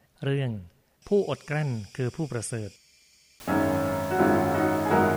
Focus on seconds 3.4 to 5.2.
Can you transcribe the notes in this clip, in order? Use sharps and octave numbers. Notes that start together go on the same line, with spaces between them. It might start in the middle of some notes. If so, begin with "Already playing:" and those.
G#1 F#2 D#3 G#3 C#4
F#4
G#1 F#2 D#3 G#3 C#4 F4
D#4 F#4
G#4
G#1 F#2 D#3 G#3 F#4 A#4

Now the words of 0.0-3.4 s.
เรื่องผู้อดกลั้นคือผู้ประเสริฐ